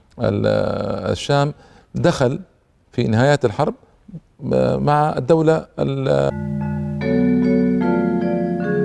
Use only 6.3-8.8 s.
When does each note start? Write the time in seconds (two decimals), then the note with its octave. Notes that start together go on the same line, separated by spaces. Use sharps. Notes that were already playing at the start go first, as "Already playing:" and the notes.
Already playing: F2 D3 G#3
6.62 F2 D3 G#3
7.01 F#3 B3 F#4 A4 C#5
7.42 F#3 B3 F#4 A4 C#5
7.81 F3 A3 F4 B4 D5
8.21 F3 A3 F4 B4 D5
8.60 D3 F#3 C#4 G#4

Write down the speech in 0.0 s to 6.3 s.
الشام دخل في نهايات الحرب مع الدولة